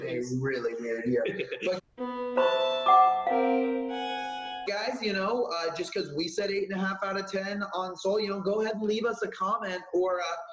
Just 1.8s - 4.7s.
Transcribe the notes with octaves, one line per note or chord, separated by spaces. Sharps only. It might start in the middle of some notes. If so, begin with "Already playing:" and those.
B3
C5 E5 A5 B5 C#6
F#5 D6
C4 A#4 F5
F#5 G#5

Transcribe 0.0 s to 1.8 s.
movies. a really weird year. but